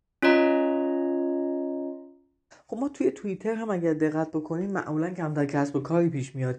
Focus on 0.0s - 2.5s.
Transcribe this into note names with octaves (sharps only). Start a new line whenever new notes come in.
C#4 F4 C#5 D#5 A#5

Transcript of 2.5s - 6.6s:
خب ما توی توییتر هم اگر دقت بکنیم معمولا کمتر کسب و کاری پیش میاد